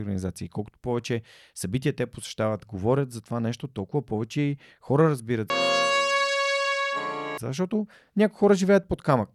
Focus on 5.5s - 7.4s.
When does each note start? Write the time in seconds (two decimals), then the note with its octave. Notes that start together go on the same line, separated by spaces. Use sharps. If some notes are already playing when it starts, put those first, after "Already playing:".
Already playing: C3 F3 A#3 C#5
6.93 D3 F3 G#3 C#4 C#5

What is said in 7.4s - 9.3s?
за- Защото някои хора живеят под камък.